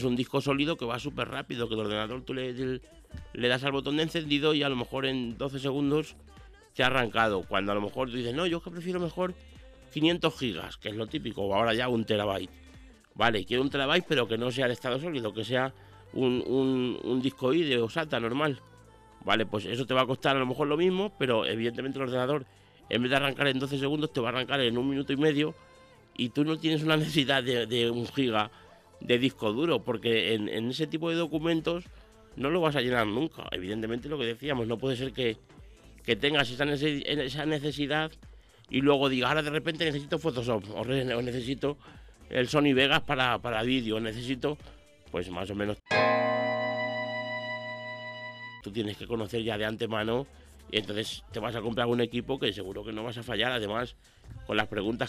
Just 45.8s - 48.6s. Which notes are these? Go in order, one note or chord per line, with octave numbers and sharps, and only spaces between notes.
A#2 C4 D#5 F#5 G#5 B5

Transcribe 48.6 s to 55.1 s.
tú tienes que conocer ya de antemano y entonces te vas a comprar un equipo que seguro que no vas a fallar. Además, con las preguntas